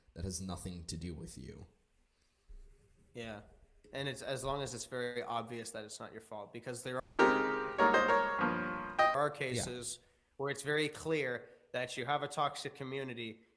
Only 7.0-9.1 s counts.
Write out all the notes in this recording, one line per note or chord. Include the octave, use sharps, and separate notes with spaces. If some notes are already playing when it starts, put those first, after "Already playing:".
C#3 G#3 C4 D#4 G4 A#4
G#2 G3 A#3 D#4 A#4 C#5
C5 D#5
A#4 C#5
G2 F3 A#3
D#5 G5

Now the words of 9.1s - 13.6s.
are cases where it's very clear that you have a toxic community